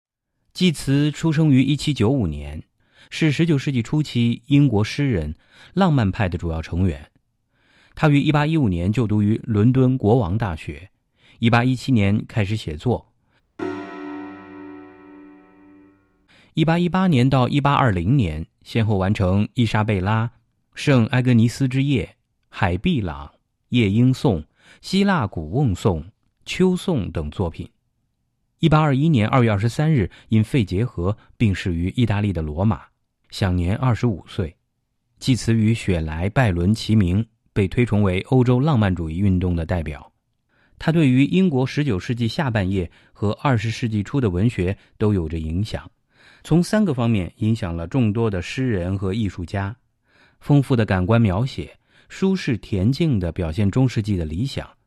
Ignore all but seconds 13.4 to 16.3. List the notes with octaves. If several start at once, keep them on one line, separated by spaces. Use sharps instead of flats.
G2 F#3